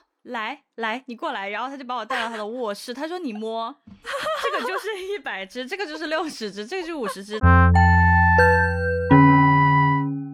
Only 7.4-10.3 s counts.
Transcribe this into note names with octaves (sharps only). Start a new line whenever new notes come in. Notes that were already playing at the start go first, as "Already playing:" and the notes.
F2 C4
G5 A5
B4 G6
D3 C#4 B5